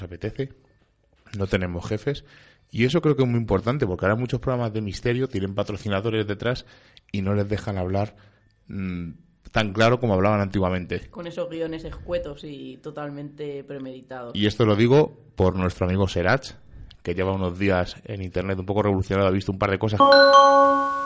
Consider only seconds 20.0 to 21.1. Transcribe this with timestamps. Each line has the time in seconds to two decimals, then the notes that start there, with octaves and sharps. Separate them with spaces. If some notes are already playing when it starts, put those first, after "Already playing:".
Already playing: C#4 C#6
20.12 F#6
20.33 C#6